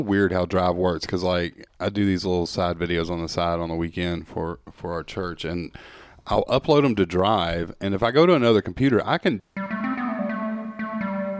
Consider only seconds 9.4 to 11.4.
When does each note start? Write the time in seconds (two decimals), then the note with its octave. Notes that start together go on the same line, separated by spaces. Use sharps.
9.57 G3
9.71 A3
9.84 C4
9.97 B3
10.08 A3
10.19 G3
10.29 A3
10.79 A3
11.01 G3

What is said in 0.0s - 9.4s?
weird how Drive works because like I do these little side videos on the side on the weekend for for our church and I'll upload them to Drive and if I go to another computer I can